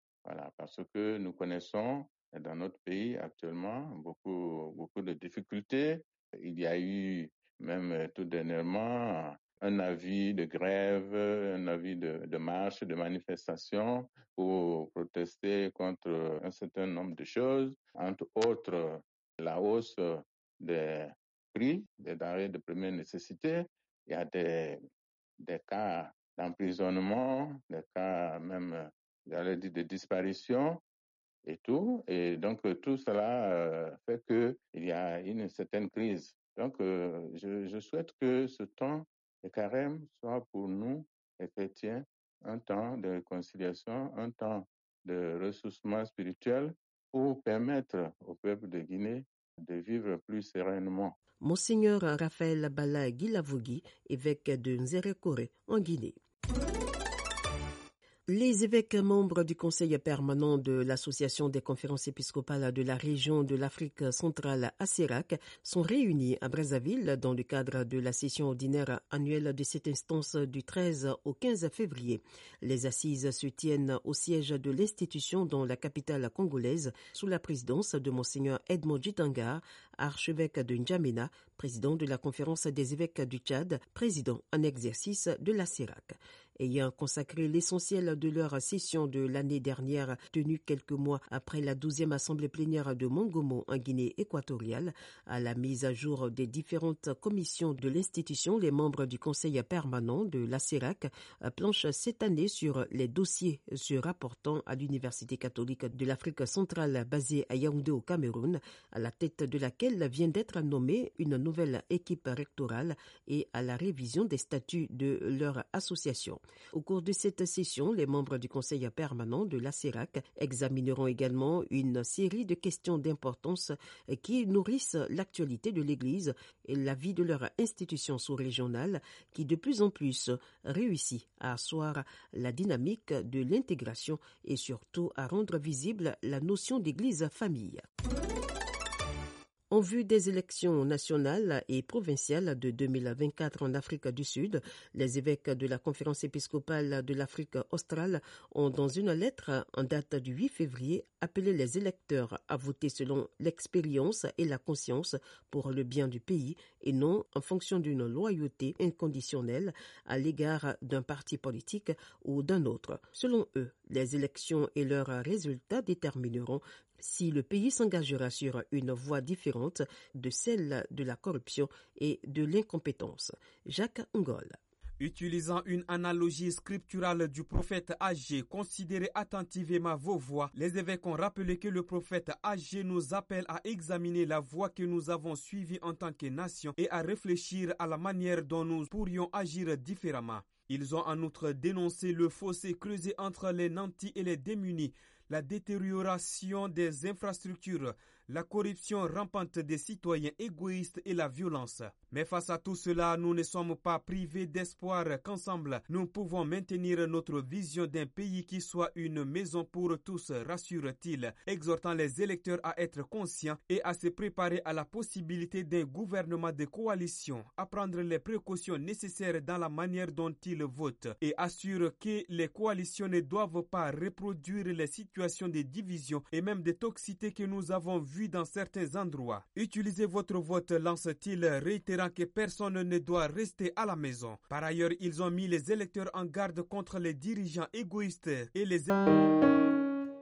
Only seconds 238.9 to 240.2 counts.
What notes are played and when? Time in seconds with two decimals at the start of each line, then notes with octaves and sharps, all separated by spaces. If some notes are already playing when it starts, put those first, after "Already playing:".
Already playing: G3
239.07 D#3
239.42 C#4